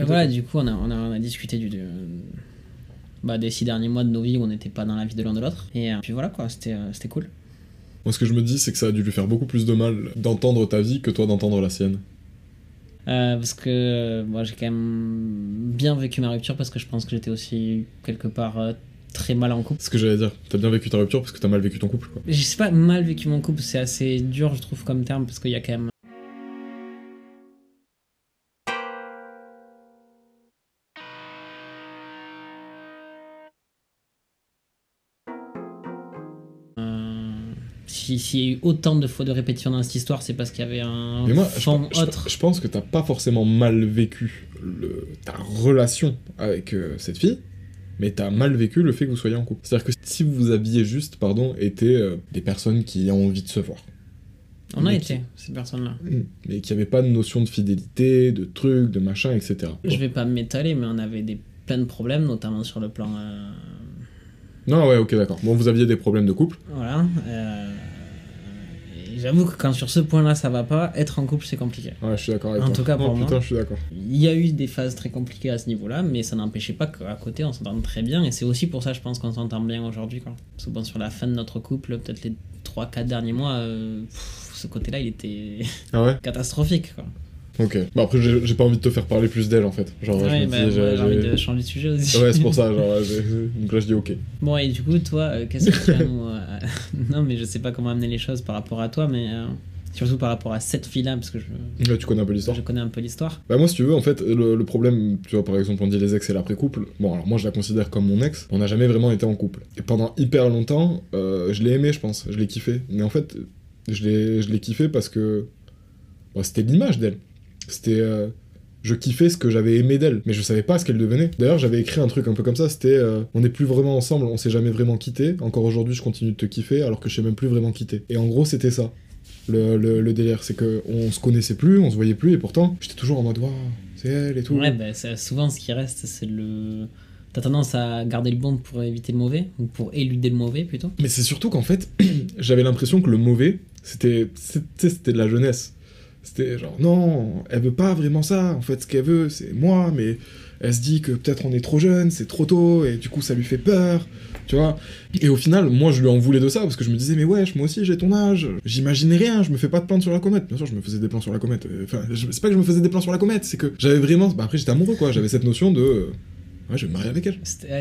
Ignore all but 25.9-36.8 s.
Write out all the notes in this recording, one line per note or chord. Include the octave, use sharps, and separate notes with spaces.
A#3 C#4 F#4
A#3 G4 B4 C5 G5
D#4 B4
B3 C4 E4 A#4
F3 A3 C4 G#4
F3 B3 C4 A#4
D#3 G#4 C5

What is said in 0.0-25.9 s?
Mais voilà, du coup, on a, on a, on a discuté du, bah, des six derniers mois de nos vies où on n'était pas dans la vie de l'un de l'autre. Et euh, puis voilà, quoi, c'était euh, c'était cool. Moi, ce que je me dis, c'est que ça a dû lui faire beaucoup plus de mal d'entendre ta vie que toi d'entendre la sienne. Euh, parce que moi j'ai quand même bien vécu ma rupture parce que je pense que j'étais aussi quelque part très mal en couple. C'est ce que j'allais dire. T'as bien vécu ta rupture parce que t'as mal vécu ton couple, quoi. Je sais pas, mal vécu mon couple, c'est assez dur je trouve comme terme parce qu'il y a quand même.